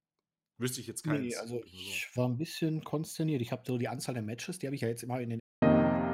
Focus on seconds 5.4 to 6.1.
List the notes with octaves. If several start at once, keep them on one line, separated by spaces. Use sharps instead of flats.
F2 C3 D#3 A#3 C#4 D#5